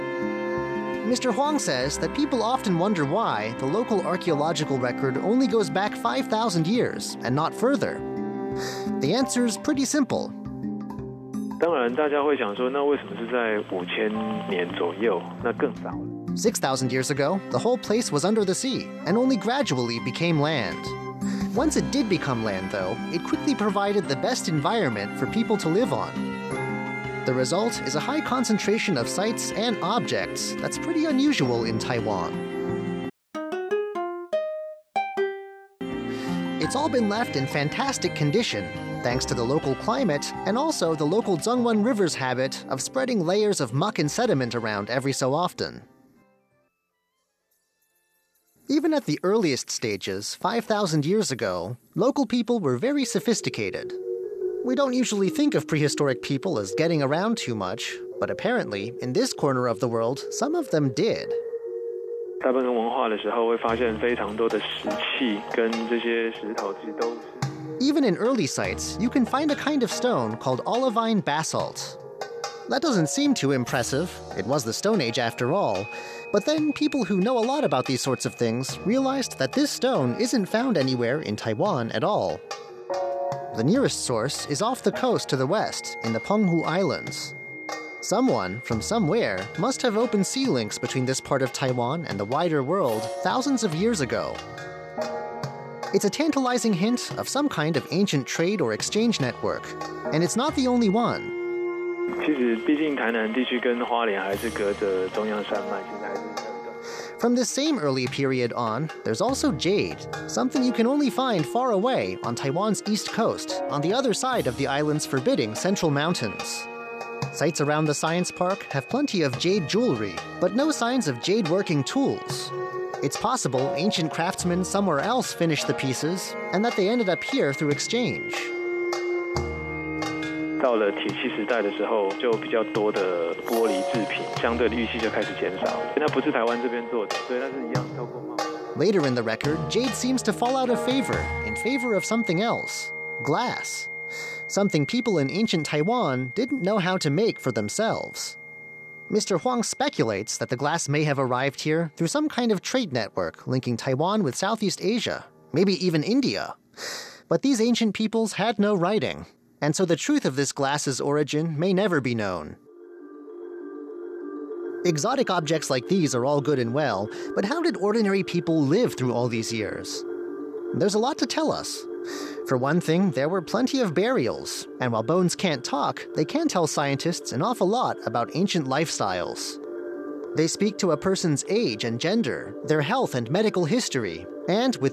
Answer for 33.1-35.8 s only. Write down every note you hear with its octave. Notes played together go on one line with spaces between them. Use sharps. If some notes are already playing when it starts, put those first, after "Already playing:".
D#4
F#4
G#4
F4
D#5
G5
G4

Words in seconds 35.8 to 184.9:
It's all been left in fantastic condition, thanks to the local climate and also the local Zengwen River's habit of spreading layers of muck and sediment around every so often. Even at the earliest stages, 5,000 years ago, local people were very sophisticated. We don't usually think of prehistoric people as getting around too much, but apparently, in this corner of the world, some of them did. 大部分文化的时候，会发现非常多的石器跟这些石头，其实都是 Even in early sites, you can find a kind of stone called olivine basalt. That doesn't seem too impressive. It was the Stone Age after all. But then people who know a lot about these sorts of things realized that this stone isn't found anywhere in Taiwan at all. The nearest source is off the coast to the west in the Penghu Islands. Someone from somewhere must have opened sea links between this part of Taiwan and the wider world thousands of years ago. It's a tantalizing hint of some kind of ancient trade or exchange network, and it's not the only one. 其实，毕竟台南地区跟花莲还是隔着中央山脉，其实还是有一段。From this same early period on, there's also jade, something you can only find far away on Taiwan's east coast, on the other side of the island's forbidding central mountains. Sites around the science park have plenty of jade jewelry, but no signs of jade working tools. It's possible ancient craftsmen somewhere else finished the pieces, and that they ended up here through exchange. 到了铁器时代的时候，就比较多的玻璃制品，相对的玉器就开始减少了。那不是台湾这边做的，所以它是一样透过贸易。Later in the record, jade seems to fall out of favor in favor of something else glass. Something people in ancient Taiwan didn't know how to make for themselves. Mr. Huang speculates that the glass may have arrived here through some kind of trade network linking Taiwan with Southeast Asia, maybe even India. But these ancient peoples had no writing, and so the truth of this glass's origin may never be known. Exotic objects like these are all good and well, but how did ordinary people live through all these years? There's a lot to tell us. For one thing, there were plenty of burials, and while bones can't talk, they can tell scientists an awful lot about ancient lifestyles. They speak to a person's age and gender, their health and medical history, and, with